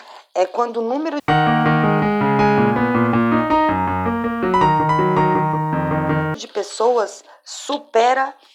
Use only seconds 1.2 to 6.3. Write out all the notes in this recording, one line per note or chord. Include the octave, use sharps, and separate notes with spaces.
D#3 F#5
A#3
D#3
G#3
G#3
C#3
G#3 G#5
A#2
B3
A#2
A#2
D#4
D#4 A#5
F#2
F#2
A#3
A#3
F#3
B5
D#3 A#5
D#3
B5
F#3
D#3 A#5
D#3
D#3
F2
D#3
D#3